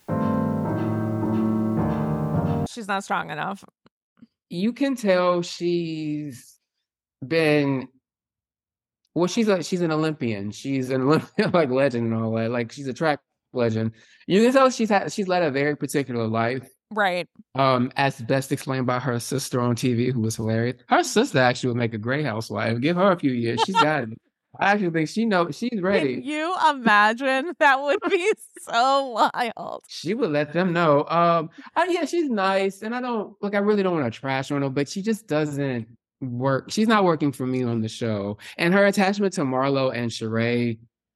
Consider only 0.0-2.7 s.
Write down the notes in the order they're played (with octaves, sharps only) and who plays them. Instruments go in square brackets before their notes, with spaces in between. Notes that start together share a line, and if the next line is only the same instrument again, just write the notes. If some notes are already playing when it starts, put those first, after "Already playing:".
[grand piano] G2 D#3 A3 C4
A2 F#3 A3 D#4
A2 F#3 A3 D#4
D#2 D3 A3 D#4
F#1 F#2 D#3 G3 A#3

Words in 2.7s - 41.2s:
She's not strong enough. You can tell she's been. Well, she's a she's an Olympian. She's an Olympian like legend and all that. Like she's a track legend. You can tell she's had she's led a very particular life. Right. Um, as best explained by her sister on TV, who was hilarious. Her sister actually would make a great housewife. Give her a few years. She's got it. I actually think she knows she's ready. Can you imagine? That would be so wild. She would let them know. Um, I, yeah, she's nice, and I don't look. I really don't want to trash on her, but she just doesn't work. She's not working for me on the show, and her attachment to Marlo and Sheree